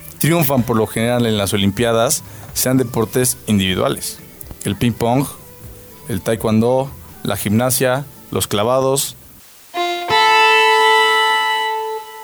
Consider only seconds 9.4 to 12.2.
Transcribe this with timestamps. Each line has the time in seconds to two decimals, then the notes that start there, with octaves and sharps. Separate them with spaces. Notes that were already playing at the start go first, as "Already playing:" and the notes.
9.75 F4
10.10 A4 B5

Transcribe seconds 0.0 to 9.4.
triunfan por lo general en las olimpiadas sean deportes individuales. El ping pong, el taekwondo, la gimnasia, los clavados,